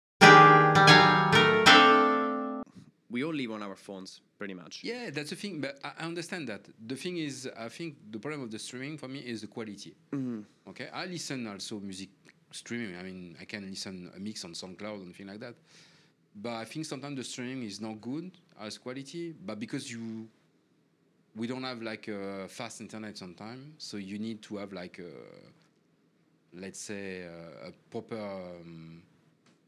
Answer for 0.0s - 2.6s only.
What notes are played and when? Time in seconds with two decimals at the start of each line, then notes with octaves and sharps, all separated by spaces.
0.21 D#3 A#3 D4 G4 G#4 B4
0.75 G3
0.87 F#3 G3 C#5 F5 G#5
1.32 A3 A#4
1.66 C4 D4 A4 E5 F5